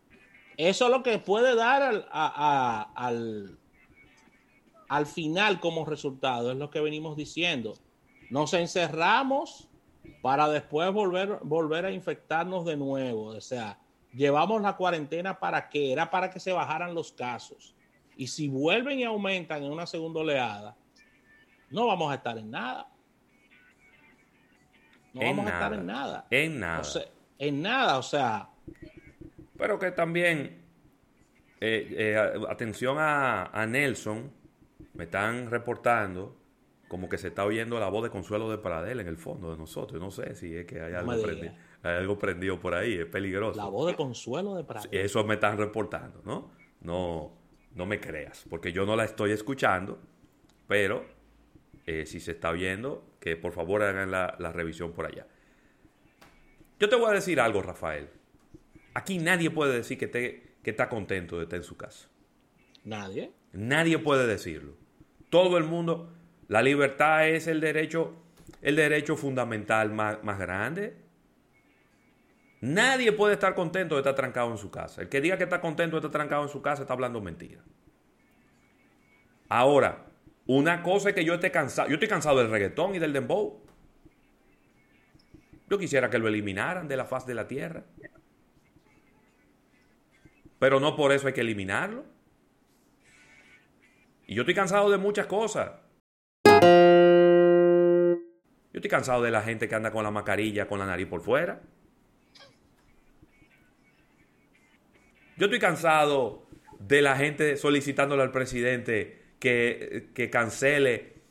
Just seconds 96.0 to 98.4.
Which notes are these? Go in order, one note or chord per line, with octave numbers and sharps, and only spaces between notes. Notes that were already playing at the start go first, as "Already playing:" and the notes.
G2 G#4
F3